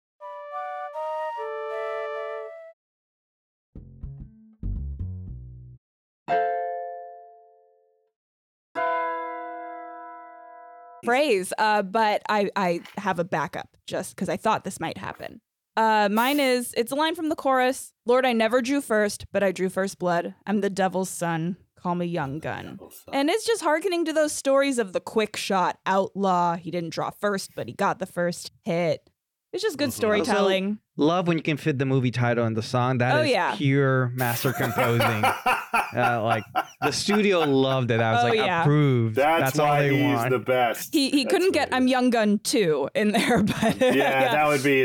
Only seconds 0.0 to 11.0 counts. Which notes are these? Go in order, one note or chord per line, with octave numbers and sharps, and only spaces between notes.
D5 B5
F#5 D6
D#5 A#5
A4 D5
E5
E5
F1
C#3
A3
G1
C#2
F#2
B1
A4 C5 F5 A5
E4 B4 F5